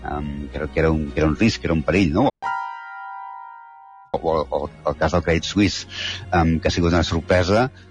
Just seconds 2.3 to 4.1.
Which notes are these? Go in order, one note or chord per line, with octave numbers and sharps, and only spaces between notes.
G5 A#5 B5 F6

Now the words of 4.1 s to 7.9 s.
o, o el cas del Credit Suisse, um, que ha sigut una sorpresa,